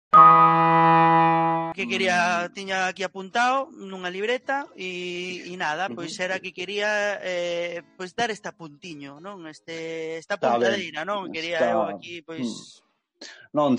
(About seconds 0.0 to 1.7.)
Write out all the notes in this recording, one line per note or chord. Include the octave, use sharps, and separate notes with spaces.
E3 C#6 D#6